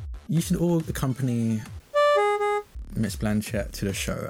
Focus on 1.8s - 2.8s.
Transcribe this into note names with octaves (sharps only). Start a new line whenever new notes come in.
D5
G#4
G#4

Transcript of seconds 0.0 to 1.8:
You should all accompany